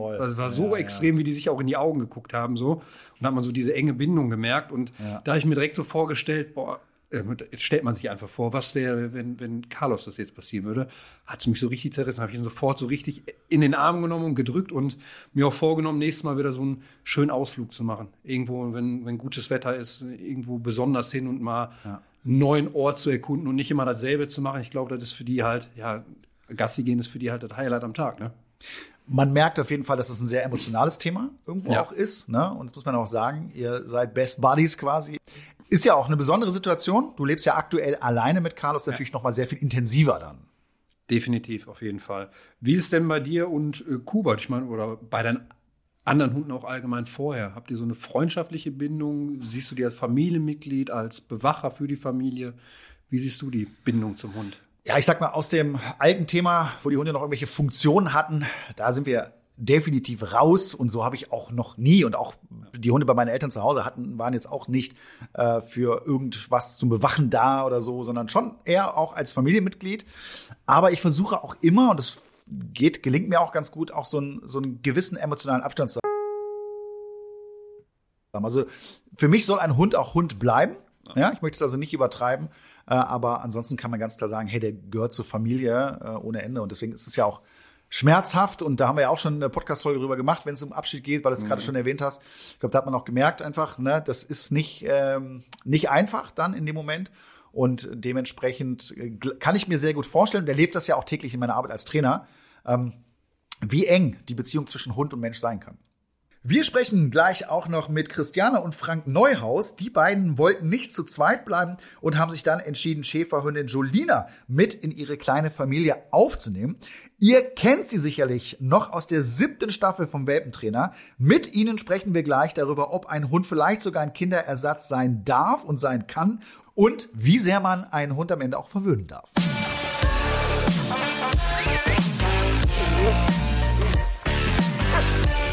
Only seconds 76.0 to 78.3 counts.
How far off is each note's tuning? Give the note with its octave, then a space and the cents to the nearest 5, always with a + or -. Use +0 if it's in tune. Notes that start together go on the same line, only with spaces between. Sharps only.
G#4 +0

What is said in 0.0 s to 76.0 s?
Voll. Das war so extrem, wie die sich auch in die Augen geguckt haben, so. Und da hat man so diese enge Bindung gemerkt. Und da habe ich mir direkt so vorgestellt, boah, ähm, jetzt stellt man sich einfach vor, was wäre, wenn, wenn Carlos das jetzt passieren würde, hat es mich so richtig zerrissen, habe ich ihn sofort so richtig in den Arm genommen und gedrückt und mir auch vorgenommen, nächstes Mal wieder so einen schönen Ausflug zu machen. Irgendwo, wenn, wenn gutes Wetter ist, irgendwo besonders hin und mal ja. einen neuen Ort zu erkunden und nicht immer dasselbe zu machen. Ich glaube, das ist für die halt, ja, Gassi gehen ist für die halt das Highlight am Tag, ne? Man merkt auf jeden Fall, dass es ein sehr emotionales Thema irgendwo ja. auch ist. Ne? Und das muss man auch sagen, ihr seid Best Buddies quasi. Ist ja auch eine besondere Situation. Du lebst ja aktuell alleine mit Carlos, natürlich ja. noch mal sehr viel intensiver dann. Definitiv, auf jeden Fall. Wie ist denn bei dir und äh, Kubert, ich meine, oder bei deinen anderen Hunden auch allgemein vorher? Habt ihr so eine freundschaftliche Bindung? Siehst du die als Familienmitglied, als Bewacher für die Familie? Wie siehst du die Bindung zum Hund? Ja, ich sag mal, aus dem alten Thema, wo die Hunde noch irgendwelche Funktionen hatten, da sind wir definitiv raus und so habe ich auch noch nie und auch die Hunde bei meinen Eltern zu Hause hatten waren jetzt auch nicht äh, für irgendwas zum Bewachen da oder so, sondern schon eher auch als Familienmitglied. Aber ich versuche auch immer und das geht gelingt mir auch ganz gut auch so, ein, so einen gewissen emotionalen Abstand zu